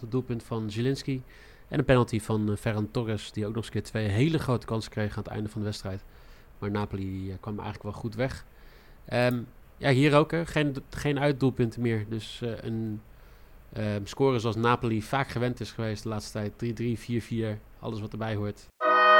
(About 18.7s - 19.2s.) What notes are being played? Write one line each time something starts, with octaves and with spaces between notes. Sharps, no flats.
G#3 D#4 F#4 B4 D#5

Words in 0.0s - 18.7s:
Het doelpunt van Zielinski. En een penalty van uh, Ferran Torres. Die ook nog eens een keer twee hele grote kansen kreeg aan het einde van de wedstrijd. Maar Napoli uh, kwam eigenlijk wel goed weg. Um, ja, hier ook. Hè. Geen, geen uitdoelpunten meer. Dus uh, een Um, scoren zoals Napoli vaak gewend is geweest de laatste tijd. 3-3, 4-4, alles wat erbij hoort.